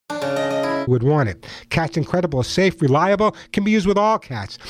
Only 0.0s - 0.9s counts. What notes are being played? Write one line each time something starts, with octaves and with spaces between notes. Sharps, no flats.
D4
C#3
D#5
D#5
E4